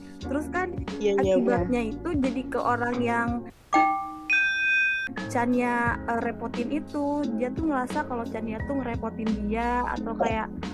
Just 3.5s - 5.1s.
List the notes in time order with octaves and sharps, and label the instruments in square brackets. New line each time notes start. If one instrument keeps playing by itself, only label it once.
[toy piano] D#4 G5 D6
[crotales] G6 D#7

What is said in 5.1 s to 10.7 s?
Chania eh, repotin itu, dia tuh ngerasa kalau Chania tuh ngerepotin dia atau kayak